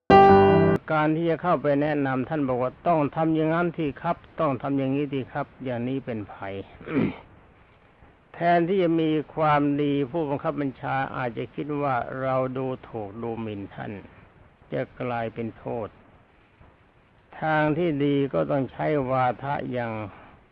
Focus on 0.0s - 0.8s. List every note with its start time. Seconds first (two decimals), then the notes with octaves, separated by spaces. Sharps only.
0.10 G1 G4
0.29 G2
0.48 E3